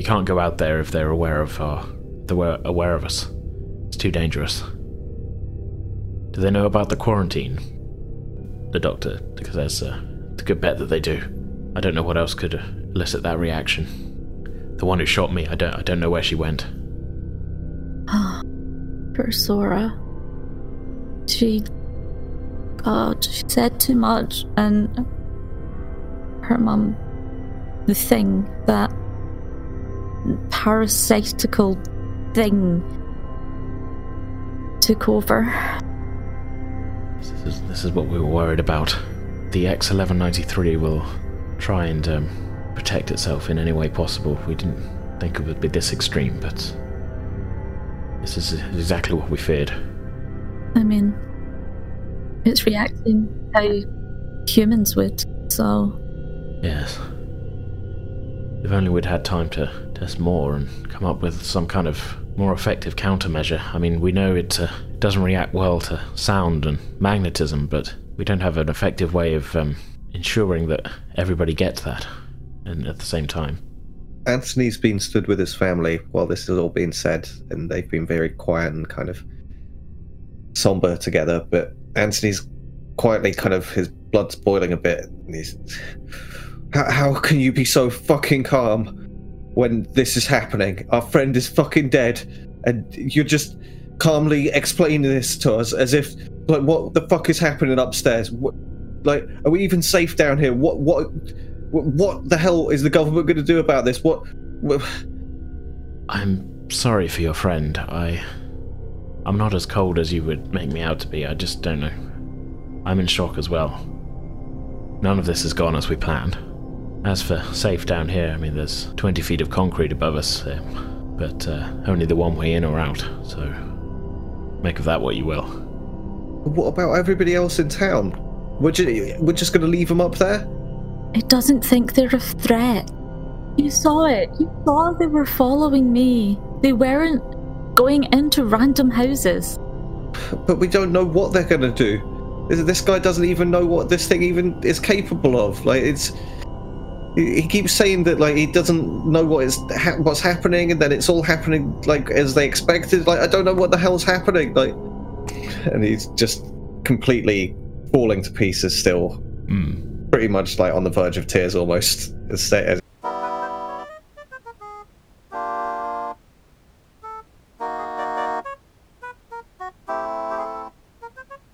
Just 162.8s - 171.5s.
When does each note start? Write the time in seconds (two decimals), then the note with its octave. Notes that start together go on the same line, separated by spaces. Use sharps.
163.03 G3 B3 E4 A#4
163.23 B4
163.42 C5
163.68 C#5
163.78 D5
163.89 D#5
164.17 D5
164.32 C5
164.46 A#4
164.60 G#4
165.31 A#3 D4 F4 G4
167.03 A4
167.59 A#3 D#4 F#4 A#4
167.79 G#4
167.98 D5
168.17 D5
168.45 C#5
169.02 B4
169.31 A#4
169.60 F#4
169.88 A3 C4 E4 G4
170.30 G4
170.38 G#4
170.45 A4
171.02 A#4
171.16 C5
171.30 C#5